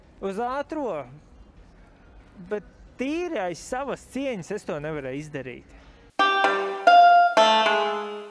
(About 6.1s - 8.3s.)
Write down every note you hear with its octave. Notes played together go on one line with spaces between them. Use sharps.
G4
G3
F5
A3
G#3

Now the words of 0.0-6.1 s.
uz ātro. Bet tīri aiz savas cieņas es to nevarēju izdarīt.